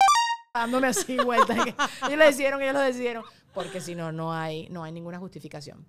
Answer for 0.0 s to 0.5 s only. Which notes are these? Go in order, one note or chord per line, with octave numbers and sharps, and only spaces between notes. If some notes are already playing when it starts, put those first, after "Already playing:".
G5
D6
A#5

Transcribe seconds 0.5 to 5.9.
dándome así vueltas. que ellos lo decidieron, ellos lo decidieron. Porque si no, no hay, no hay ninguna justificación.